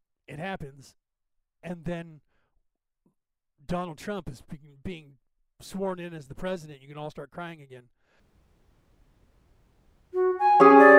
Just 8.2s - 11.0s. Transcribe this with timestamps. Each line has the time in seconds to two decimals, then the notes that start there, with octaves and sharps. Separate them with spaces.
10.14 F#4
10.39 G#5
10.60 C#4 G4 G#4
10.79 D5